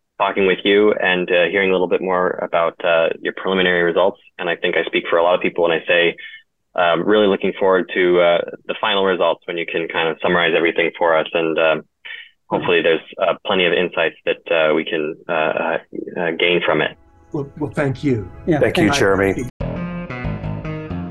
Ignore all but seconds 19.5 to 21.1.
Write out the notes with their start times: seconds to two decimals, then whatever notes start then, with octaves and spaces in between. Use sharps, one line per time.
19.60 E1
19.76 F3
20.10 B2
20.24 G#1
20.43 G#1
20.64 D#3
20.90 F2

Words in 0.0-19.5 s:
talking with you and uh, hearing a little bit more about uh, your preliminary results. And I think I speak for a lot of people when I say um, really looking forward to uh, the final results when you can kind of summarize everything for us. And um, hopefully there's uh, plenty of insights that uh, we can uh, gain from it. Well, well thank you. Yeah, thank, thank you, Jeremy.